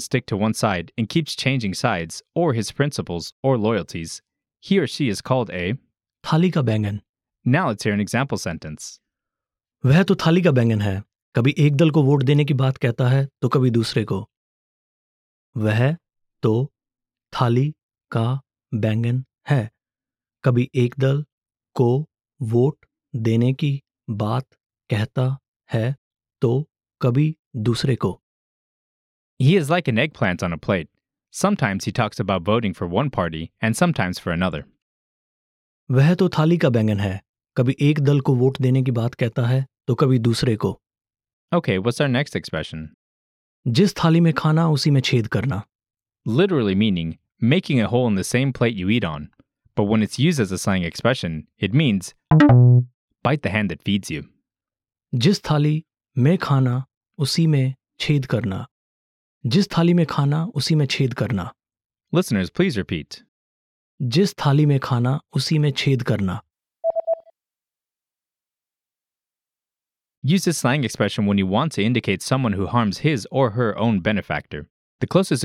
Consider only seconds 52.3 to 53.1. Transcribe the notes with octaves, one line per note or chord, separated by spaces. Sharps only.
D#3
D4
B2